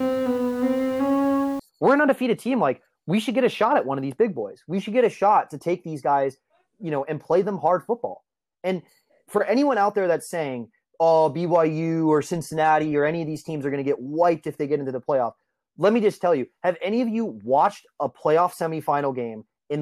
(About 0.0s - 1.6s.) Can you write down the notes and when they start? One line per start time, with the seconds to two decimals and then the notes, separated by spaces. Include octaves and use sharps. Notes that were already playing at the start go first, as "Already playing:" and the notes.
Already playing: C4
0.26 B3
0.62 C4
0.99 C#4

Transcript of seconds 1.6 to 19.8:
we're an undefeated team. Like, we should get a shot at one of these big boys. We should get a shot to take these guys, you know, and play them hard football." And for anyone out there that's saying, "Oh, BYU or Cincinnati or any of these teams are going to get wiped if they get into the playoff," let me just tell you: Have any of you watched a playoff semifinal game in